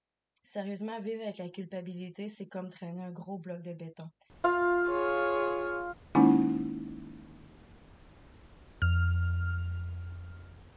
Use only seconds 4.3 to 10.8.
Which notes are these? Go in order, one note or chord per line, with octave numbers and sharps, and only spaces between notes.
F4 F5
G#4 C#5
D#3 G#3 A#3 C#4 D#4 E4
F2 F6